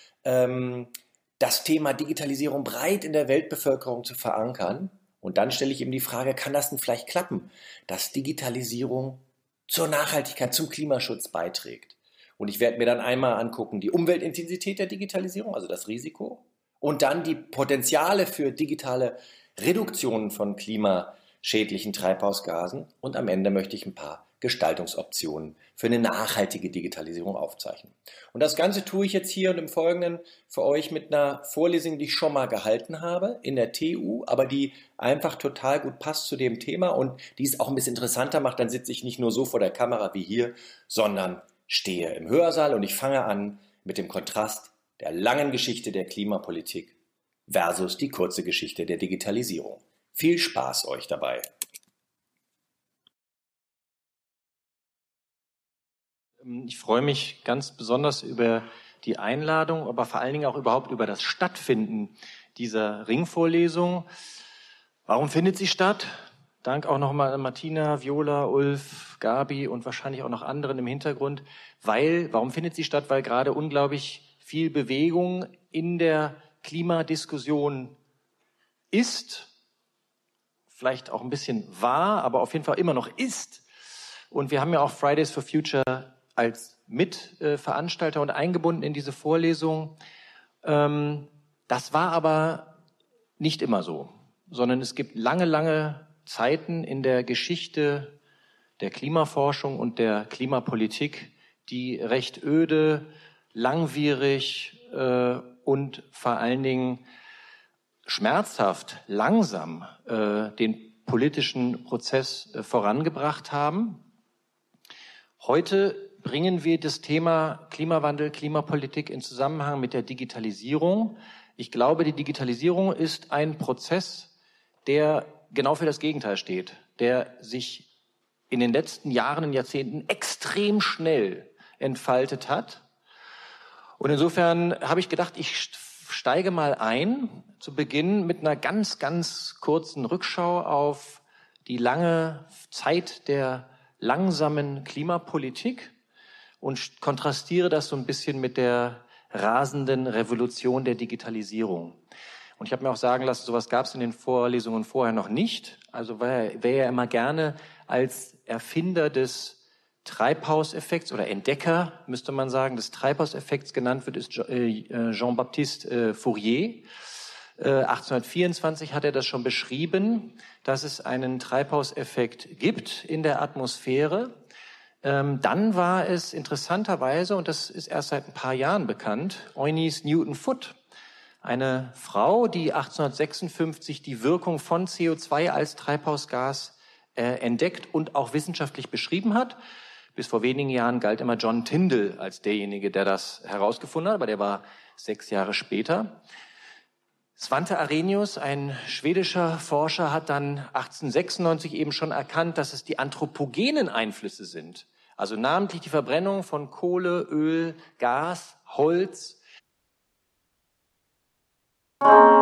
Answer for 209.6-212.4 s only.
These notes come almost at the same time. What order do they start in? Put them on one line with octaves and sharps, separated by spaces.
C#4 G#3 C4 A#3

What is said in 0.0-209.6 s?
ähm, das Thema Digitalisierung breit in der Weltbevölkerung zu verankern. Und dann stelle ich eben die Frage, kann das denn vielleicht klappen, dass Digitalisierung zur Nachhaltigkeit, zum Klimaschutz beiträgt? Und ich werde mir dann einmal angucken, die Umweltintensität der Digitalisierung, also das Risiko, und dann die Potenziale für digitale Reduktionen von klimaschädlichen Treibhausgasen. Und am Ende möchte ich ein paar Gestaltungsoptionen für eine nachhaltige Digitalisierung aufzeichnen. Und das Ganze tue ich jetzt hier und im Folgenden für euch mit einer Vorlesung, die ich schon mal gehalten habe in der TU, aber die einfach total gut passt zu dem Thema und die es auch ein bisschen interessanter macht. Dann sitze ich nicht nur so vor der Kamera wie hier, sondern stehe im Hörsaal und ich fange an mit dem Kontrast der langen Geschichte der Klimapolitik versus die kurze Geschichte der Digitalisierung. Viel Spaß euch dabei. Ich freue mich ganz besonders über die Einladung, aber vor allen Dingen auch überhaupt über das Stattfinden dieser Ringvorlesung. Warum findet sie statt? Dank auch nochmal an Martina, Viola, Ulf, Gabi und wahrscheinlich auch noch anderen im Hintergrund. Weil, warum findet sie statt? Weil gerade unglaublich viel Bewegung in der Klimadiskussion ist, vielleicht auch ein bisschen war, aber auf jeden Fall immer noch ist. Und wir haben ja auch Fridays for Future als Mitveranstalter und eingebunden in diese Vorlesung. Ähm, das war aber nicht immer so, sondern es gibt lange, lange Zeiten in der Geschichte der Klimaforschung und der Klimapolitik, die recht öde, langwierig äh, und vor allen Dingen schmerzhaft, langsam äh, den politischen Prozess äh, vorangebracht haben. Heute bringen wir das Thema Klimawandel, Klimapolitik in Zusammenhang mit der Digitalisierung. Ich glaube, die Digitalisierung ist ein Prozess, der genau für das Gegenteil steht, der sich in den letzten Jahren und Jahrzehnten extrem schnell entfaltet hat. Und insofern habe ich gedacht, ich steige mal ein zu Beginn mit einer ganz, ganz kurzen Rückschau auf die lange Zeit der langsamen Klimapolitik und kontrastiere das so ein bisschen mit der rasenden Revolution der Digitalisierung. Und ich habe mir auch sagen lassen, sowas gab es in den Vorlesungen vorher noch nicht. Also wer, wer ja immer gerne als Erfinder des Treibhauseffekts oder Entdecker, müsste man sagen, des Treibhauseffekts genannt wird, ist äh, Jean-Baptiste äh, Fourier. 1824 äh, hat er das schon beschrieben, dass es einen Treibhauseffekt gibt in der Atmosphäre. Ähm, dann war es interessanterweise, und das ist erst seit ein paar Jahren bekannt, Eunice Newton Foote, eine Frau, die 1856 die Wirkung von CO2 als Treibhausgas äh, entdeckt und auch wissenschaftlich beschrieben hat. Bis vor wenigen Jahren galt immer John Tyndall als derjenige, der das herausgefunden hat, aber der war sechs Jahre später. Svante Arrhenius, ein schwedischer Forscher, hat dann 1896 eben schon erkannt, dass es die anthropogenen Einflüsse sind. Also namentlich die Verbrennung von Kohle, Öl, Gas, Holz,